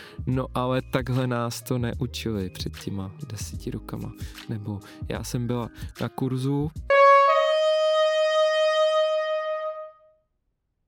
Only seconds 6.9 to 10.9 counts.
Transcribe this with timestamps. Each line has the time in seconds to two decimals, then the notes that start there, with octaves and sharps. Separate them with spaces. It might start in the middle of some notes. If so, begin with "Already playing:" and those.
Already playing: C#5
7.27 D#5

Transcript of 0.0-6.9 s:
no ale takhle nás to neučili před těma deseti rokama. Nebo já jsem byla na kurzu